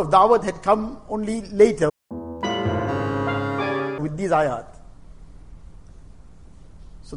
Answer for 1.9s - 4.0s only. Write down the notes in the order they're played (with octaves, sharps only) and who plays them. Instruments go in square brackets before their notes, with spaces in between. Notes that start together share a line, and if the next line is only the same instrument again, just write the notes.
[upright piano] E2
[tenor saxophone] A2 [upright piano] G3 [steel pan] F4 B5
[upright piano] G#1 [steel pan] F4
[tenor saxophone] C#3
[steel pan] F5
[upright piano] G4 [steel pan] D5 G#5 D6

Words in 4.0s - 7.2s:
with these ayat. So